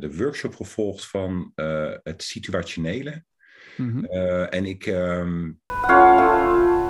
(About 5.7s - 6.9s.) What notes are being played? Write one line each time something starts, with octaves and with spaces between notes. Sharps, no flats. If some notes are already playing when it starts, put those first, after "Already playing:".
Already playing: B4
F#5
A3 C#4 F4 C#5 F5
A3 C#4 F4